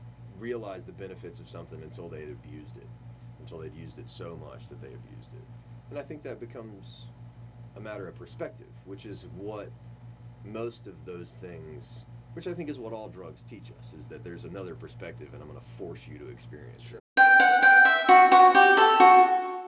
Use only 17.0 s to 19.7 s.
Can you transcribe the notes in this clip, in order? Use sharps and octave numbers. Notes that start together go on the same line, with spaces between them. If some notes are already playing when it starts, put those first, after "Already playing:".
G5
F#5
G5
E5
F#4
F#4
G4
A4
F#4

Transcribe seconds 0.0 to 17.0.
realize the benefits of something until they'd abused it, until they'd used it so much that they abused it. And I think that becomes a matter of perspective, which is what most of those things, which I think is what all drugs teach us, is that there's another perspective and I'm going to force you to experience Sure.